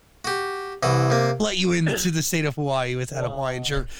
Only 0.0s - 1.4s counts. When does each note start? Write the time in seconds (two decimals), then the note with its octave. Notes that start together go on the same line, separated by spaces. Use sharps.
0.25 F#4 G4
0.83 C2 E3 F#4
1.10 C3 A#3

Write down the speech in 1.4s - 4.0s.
let you into the state of Hawaii without a Hawaiian shirt,